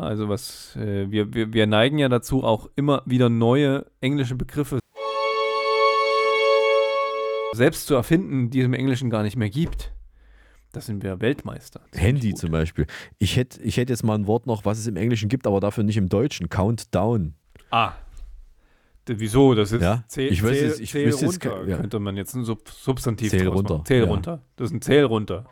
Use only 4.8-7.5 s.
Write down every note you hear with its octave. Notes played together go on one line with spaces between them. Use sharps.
A4 C#5 C#6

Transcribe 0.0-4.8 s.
Also was, äh, wir, wir, wir neigen ja dazu, auch immer wieder neue englische Begriffe